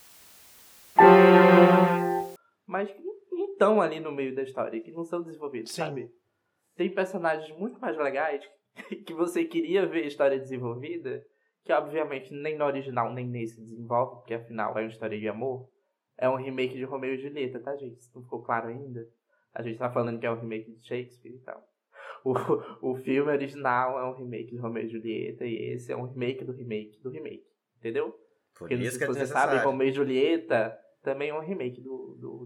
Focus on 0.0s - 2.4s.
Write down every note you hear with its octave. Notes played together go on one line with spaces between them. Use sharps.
F3 F#3 G4 A5